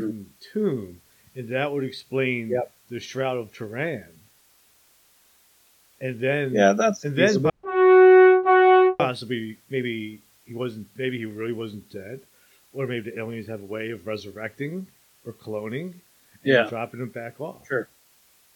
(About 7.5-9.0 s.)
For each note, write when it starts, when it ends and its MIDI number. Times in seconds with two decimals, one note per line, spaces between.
7.67 8.38 66
8.46 8.87 66